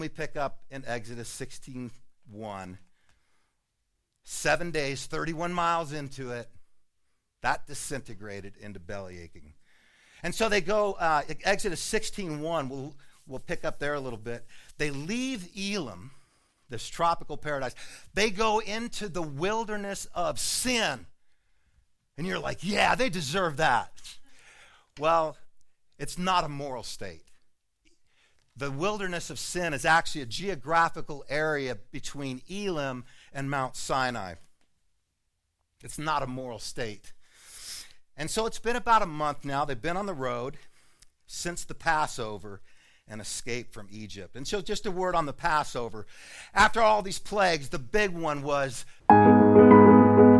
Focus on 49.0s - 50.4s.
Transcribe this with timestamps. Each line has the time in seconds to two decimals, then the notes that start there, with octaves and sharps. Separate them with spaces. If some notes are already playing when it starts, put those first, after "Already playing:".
49.10 G#2 G#5
49.25 G#3 B3
49.40 G#2
49.55 G#3 B3
49.71 G#2 B5
49.86 G#3 B3
50.01 G#2
50.17 G#3 B3